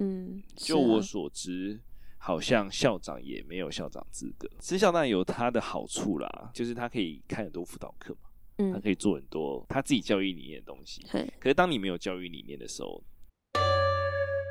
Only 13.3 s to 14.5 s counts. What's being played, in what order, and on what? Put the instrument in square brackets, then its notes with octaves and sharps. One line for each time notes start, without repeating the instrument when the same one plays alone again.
[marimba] F#2 [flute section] C#5 [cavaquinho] D5